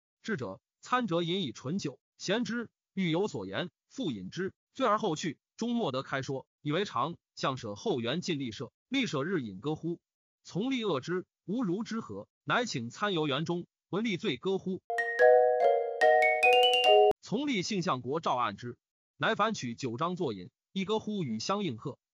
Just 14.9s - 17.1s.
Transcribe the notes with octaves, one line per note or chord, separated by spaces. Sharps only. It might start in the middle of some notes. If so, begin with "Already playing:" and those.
Already playing: A#4 F5
A#6
B4 D#5 F#5 G#6
A#4 C#5 F5
A#4 D#5 F#5 A#6
C#7
B4 F#5 D#7
F7
F#7
F7
G#4 D#5 F#5 F7